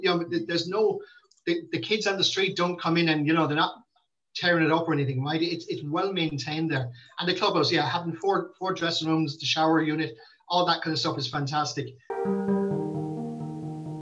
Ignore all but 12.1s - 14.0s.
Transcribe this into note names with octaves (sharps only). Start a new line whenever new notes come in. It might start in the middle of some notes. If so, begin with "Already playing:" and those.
Already playing: G4 A#4
G3
G3
D#3
D#3
A#3
D#3
D#3
D#3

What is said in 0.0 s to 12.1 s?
You know, there's no, the, the kids on the street don't come in and, you know, they're not tearing it up or anything, right? It's, it's well maintained there. And the clubhouse, yeah, having four four dressing rooms, the shower unit, all that kind of stuff is fantastic.